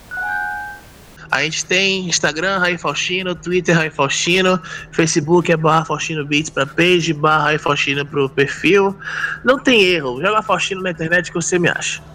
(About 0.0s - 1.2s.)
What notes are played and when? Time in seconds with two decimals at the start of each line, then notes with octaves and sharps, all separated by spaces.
0.11 F#6
0.17 F#5
0.23 G#5
0.29 G6